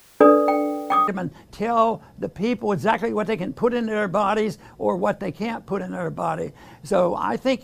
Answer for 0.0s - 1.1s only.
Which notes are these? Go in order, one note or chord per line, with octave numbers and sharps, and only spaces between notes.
D4 A4 B4 D5 D#6
G5
G5 D6 D#6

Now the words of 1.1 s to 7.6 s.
them and tell the people exactly what they can put into their bodies or what they can't put in their body. So I think